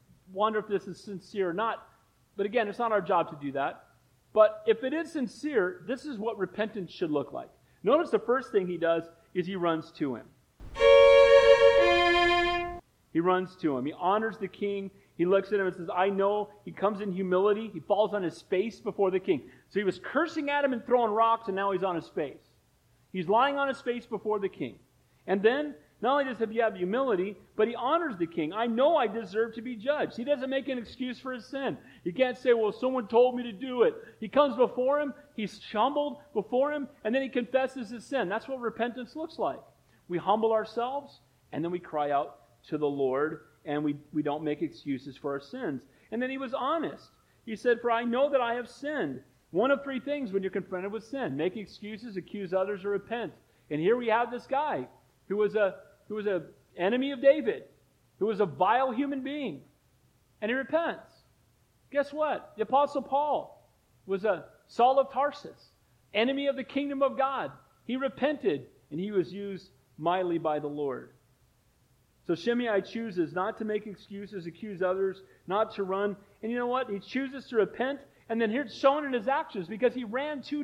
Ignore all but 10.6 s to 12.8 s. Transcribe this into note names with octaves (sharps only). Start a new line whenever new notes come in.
A#4 C#5
F4